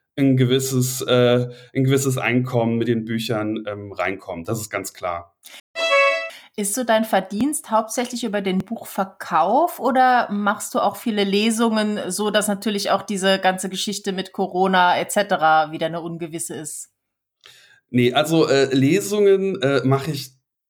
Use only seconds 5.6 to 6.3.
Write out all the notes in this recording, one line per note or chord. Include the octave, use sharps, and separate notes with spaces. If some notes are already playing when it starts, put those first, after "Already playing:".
E5
C#5